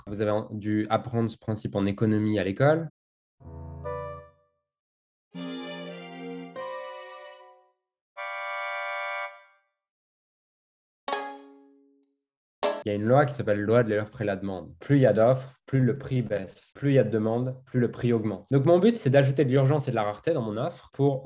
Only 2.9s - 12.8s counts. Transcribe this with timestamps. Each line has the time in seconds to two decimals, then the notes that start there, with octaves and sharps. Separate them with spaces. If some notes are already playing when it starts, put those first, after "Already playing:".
3.41 E2 C#3
3.85 B4 D5
5.34 F3 C4 G#4 A#4 D5
5.88 G4 F5
6.56 F#4 C5 D5 B5 D6 A#6
8.17 D5 F5 G5 B5 C#6 D6
11.08 C#4 G#4
12.63 G#3 D4 E4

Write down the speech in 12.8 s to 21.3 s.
Il y a une loi qui s'appelle loi de l'offre et la demande. Plus il y a d'offres, plus le prix baisse. Plus il y a de demandes, plus le prix augmente. Donc mon but, c'est d'ajouter de l'urgence et de la rareté dans mon offre pour